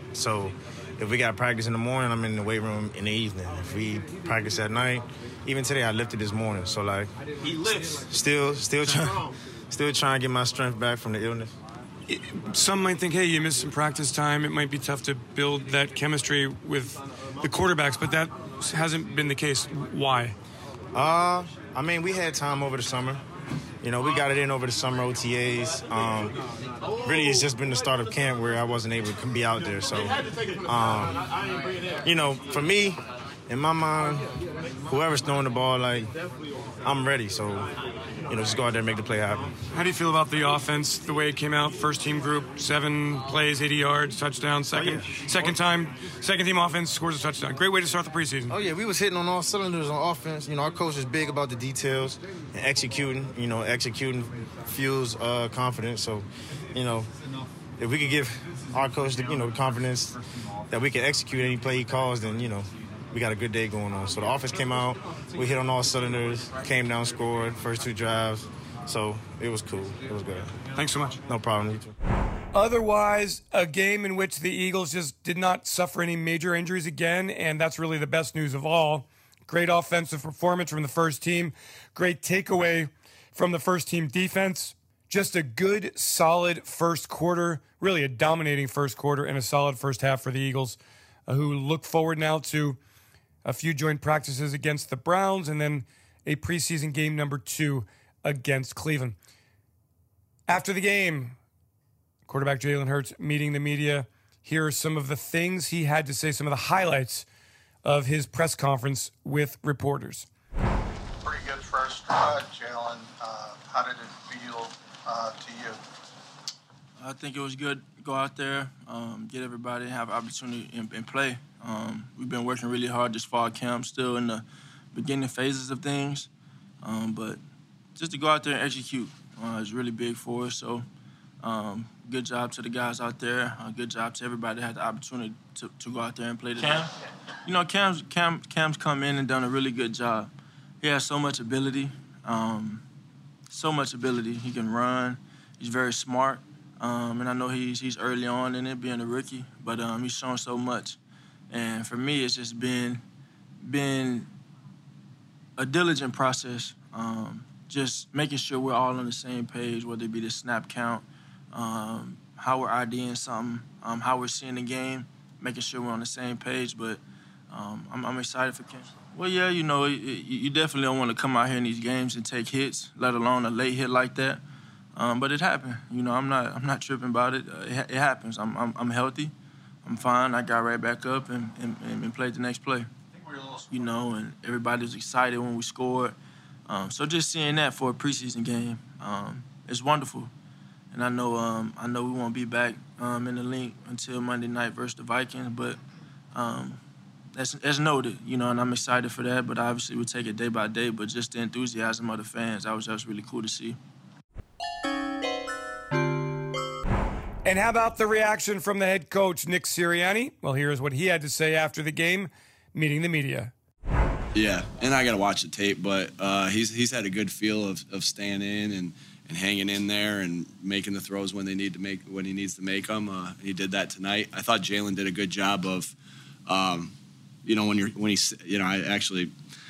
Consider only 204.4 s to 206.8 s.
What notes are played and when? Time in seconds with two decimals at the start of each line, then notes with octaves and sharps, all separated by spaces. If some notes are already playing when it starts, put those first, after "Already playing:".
204.60 F5 F#5 G#5 A6
204.83 C#4 D#4 C#5 G5 E6 A6
205.22 B4 C5 D#5 F#5 C6
205.47 E6 F#6 A6
205.91 D3 C4 F4 G4 C6
206.54 C5 C#6 D#6 E6